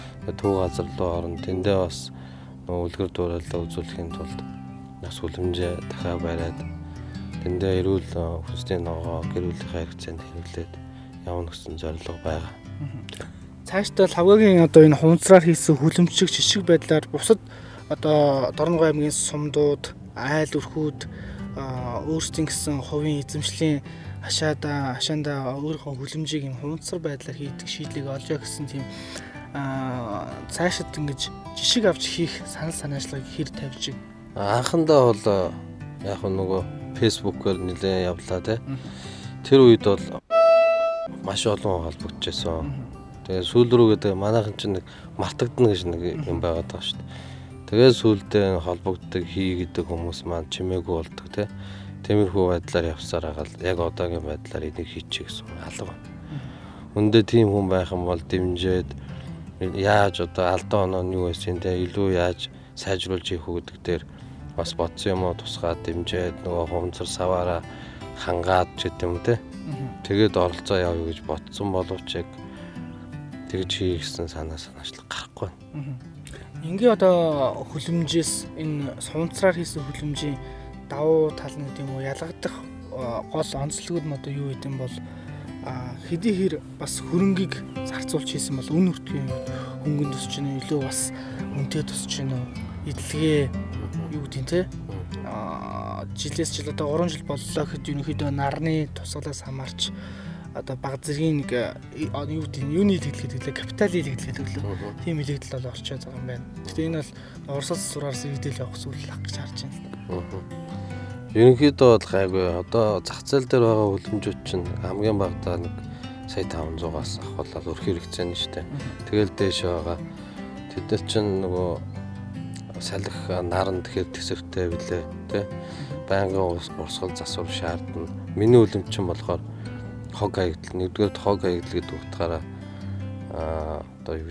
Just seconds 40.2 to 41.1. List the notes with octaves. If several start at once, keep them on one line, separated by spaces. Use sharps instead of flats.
E5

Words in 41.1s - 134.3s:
маш олон холбогдчихсон. Тэгээ сүүл рүү гэдэг манайхан чинь нэг мартагдана гэж нэг юм байгаад байгаа шүү дээ. Тэгээ сүүлдээ холбогддог хий гэдэг хүмүүс маань чимээгүй болдог те. Тиймэрхүү байдлаар явсаар хагаад яг одоогийн байдлаар энийг хийчих гэсэн алга байна. Үндэ тийм хүн байх юм бол дэмжиэд яаж одоо алдаа оноо нь юу байсан те илүү яаж сайжруулж хийх үү гэдэг дээр бас бодсон юм уу тусгаад дэмжиэд нөгөө хувцар саваараа хангаад ч гэдэг юм те. Тэгээд оролцоо явъя гэж бодсон боловч яг тэгж хийх гэсэн санаа санаачлаг гарахгүй. Ингээ одоо хүлэмжээс энэ сунцраар хийсэн хүлэмжийн давуу тал нь гэдэг юм уу ялгагдах гол онцлогуд нь одоо юу гэдэм бол хэдий хэр бас хөрөнгийг зарцуулж хийсэн бол үн өртгийн хөнгөн тусч гинэ илүү бас үнэтэй тусч гинэ эдлэгээ юу гэдэг те? Жилээс жил одоо 3 жил боллоо гэхэд ерөнхийдөө нарны тусгалаас хамаарч одоо баг зэргийн нэг юу гэдэг юуны хэлгээд хэлээ капиталын хэлгээд өглөө тийм хэлэгдэл бол орчоод байгаа юм байна. Гэтэ энэ бол урсгал сураараас иргэдэл явах зүйл ах гэж харж байна. Ерөнхийдөө бол гайгүй. Одоо зах зээл дээр байгаа хөлбөмжүүд чинь хамгийн багадаа нэг сая 500-аас ахвал өрх хэрэгцээ нь шүү дээ. Тэгэл дээш байгаа. Тэд нар чинь нөгөө салхи наран тэгэхээр төсөвтэй билээ тий. Байнгын урсгал засвар шаардна. Миний үлэмж чинь болохоор хог хаягдл нэгдүгээр хог хаягдл гэдэг утгаараа аа одоо